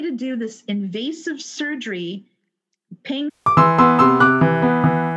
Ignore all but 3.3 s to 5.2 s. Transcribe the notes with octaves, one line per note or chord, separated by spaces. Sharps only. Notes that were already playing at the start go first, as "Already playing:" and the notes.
D6
E3 C6 E6
B3 C6 E6
C3 C6 E6
C3 D6 F#6
E3
B3
E3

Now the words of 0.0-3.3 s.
to do this invasive surgery paying